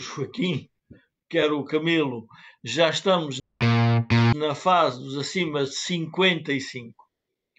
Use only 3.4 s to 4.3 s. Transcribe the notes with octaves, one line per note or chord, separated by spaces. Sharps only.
A#2
A#2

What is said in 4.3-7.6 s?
na fase dos acima de 55.